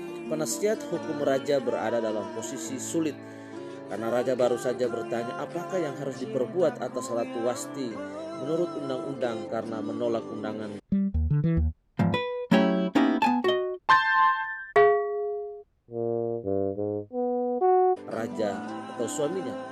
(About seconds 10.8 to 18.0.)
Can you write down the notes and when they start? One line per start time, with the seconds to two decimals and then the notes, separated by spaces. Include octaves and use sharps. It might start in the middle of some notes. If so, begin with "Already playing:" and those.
10.92 G3
11.14 D#2
11.30 D3
11.44 E3
11.57 D#2
11.99 E2 G#2 F3
12.14 B4
12.51 F#3 A3 C#4 E4 G4 C#5
12.95 A#3 B3 C#4 D#4 E4 G4
13.22 B3 G#5 A5
13.44 F#4 D#5
13.89 A5 C6 G6 A6
14.76 G#4 F5
15.91 A#2
16.44 G2
16.77 G#2
17.13 B3
17.61 F#4